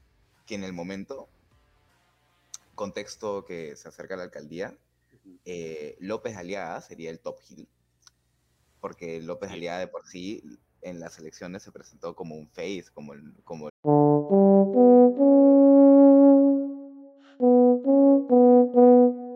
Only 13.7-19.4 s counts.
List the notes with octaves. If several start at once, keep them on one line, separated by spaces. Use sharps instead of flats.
D3
G3
B3
C#4
B3
C#4
B3
B3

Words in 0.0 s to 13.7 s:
que en el momento, contexto que se acerca a la alcaldía, eh, López Aliaga sería el top hill. Porque López. Aliaga de por sí en las elecciones se presentó como un face, como el, como